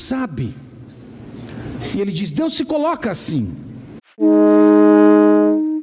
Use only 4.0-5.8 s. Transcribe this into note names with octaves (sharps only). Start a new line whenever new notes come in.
G#3 D#4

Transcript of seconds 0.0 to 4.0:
sabe. E ele diz: Deus se coloca assim.